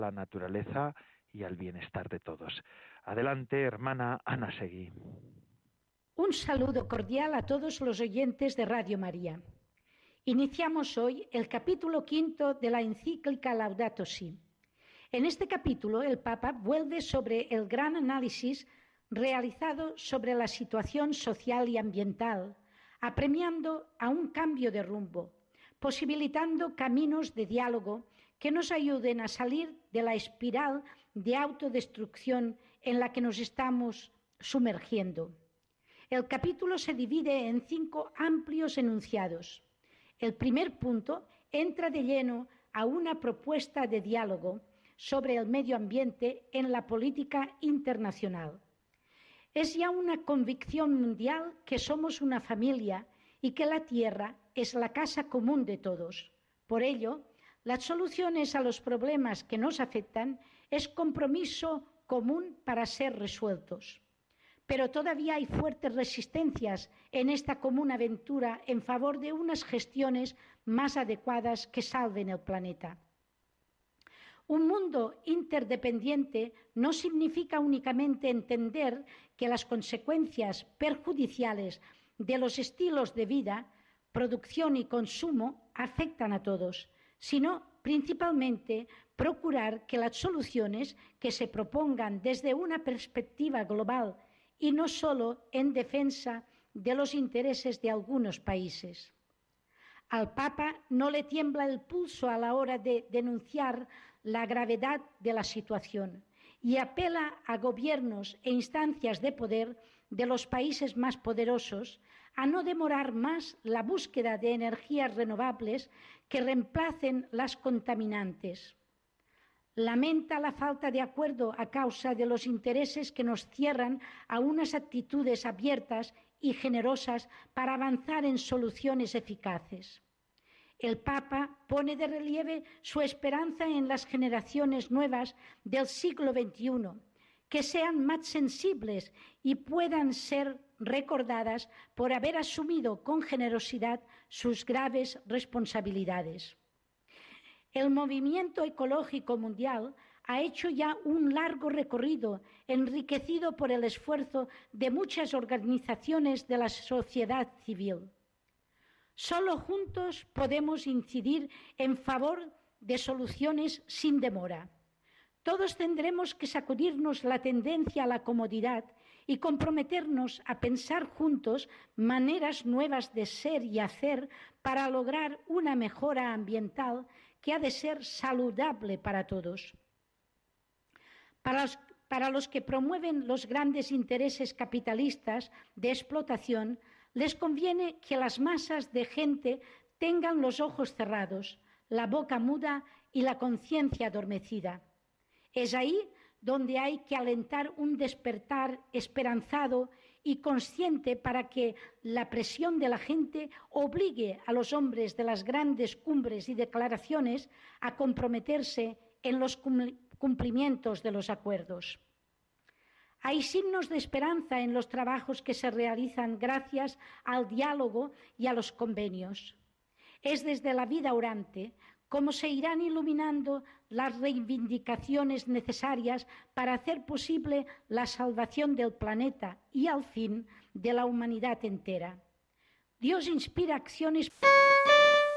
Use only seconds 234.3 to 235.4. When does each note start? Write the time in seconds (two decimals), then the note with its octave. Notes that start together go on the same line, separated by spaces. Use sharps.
234.43 C#5
234.86 D5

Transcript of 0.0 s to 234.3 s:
la naturaleza y al bienestar de todos. Adelante, hermana Ana Seguí. Un saludo cordial a todos los oyentes de Radio María. Iniciamos hoy el capítulo quinto de la encíclica Laudato Si. En este capítulo, el Papa vuelve sobre el gran análisis realizado sobre la situación social y ambiental, apremiando a un cambio de rumbo, posibilitando caminos de diálogo que nos ayuden a salir de la espiral de autodestrucción en la que nos estamos sumergiendo. El capítulo se divide en cinco amplios enunciados. El primer punto entra de lleno a una propuesta de diálogo sobre el medio ambiente en la política internacional. Es ya una convicción mundial que somos una familia y que la Tierra es la casa común de todos. Por ello, las soluciones a los problemas que nos afectan es compromiso común para ser resueltos. Pero todavía hay fuertes resistencias en esta común aventura en favor de unas gestiones más adecuadas que salven el planeta. Un mundo interdependiente no significa únicamente entender que las consecuencias perjudiciales de los estilos de vida, producción y consumo afectan a todos, sino principalmente procurar que las soluciones que se propongan desde una perspectiva global y no solo en defensa de los intereses de algunos países. Al Papa no le tiembla el pulso a la hora de denunciar la gravedad de la situación y apela a gobiernos e instancias de poder de los países más poderosos a no demorar más la búsqueda de energías renovables que reemplacen las contaminantes. Lamenta la falta de acuerdo a causa de los intereses que nos cierran a unas actitudes abiertas y generosas para avanzar en soluciones eficaces. El Papa pone de relieve su esperanza en las generaciones nuevas del siglo XXI, que sean más sensibles y puedan ser recordadas por haber asumido con generosidad sus graves responsabilidades. El movimiento ecológico mundial ha hecho ya un largo recorrido enriquecido por el esfuerzo de muchas organizaciones de la sociedad civil. Solo juntos podemos incidir en favor de soluciones sin demora. Todos tendremos que sacudirnos la tendencia a la comodidad y comprometernos a pensar juntos maneras nuevas de ser y hacer para lograr una mejora ambiental que ha de ser saludable para todos. Para los, que promueven los grandes intereses capitalistas de explotación, les conviene que las masas de gente tengan los ojos cerrados, la boca muda y la conciencia adormecida. Es ahí donde hay que alentar un despertar esperanzado y consciente para que la presión de la gente obligue a los hombres de las grandes cumbres y declaraciones a comprometerse en los cumplimientos de los acuerdos. Hay signos de esperanza en los trabajos que se realizan gracias al diálogo y a los convenios. Es desde la vida orante como se irán iluminando las reivindicaciones necesarias para hacer posible la salvación del planeta y, al fin, de la humanidad entera. Dios inspira acciones